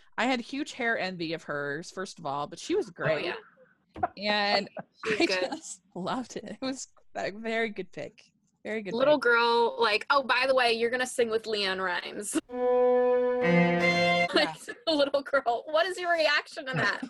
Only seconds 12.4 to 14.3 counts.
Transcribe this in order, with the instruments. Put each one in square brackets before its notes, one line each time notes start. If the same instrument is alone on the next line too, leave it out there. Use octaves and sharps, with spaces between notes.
[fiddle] B3
[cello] F3
[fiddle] C5 C6 [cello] F5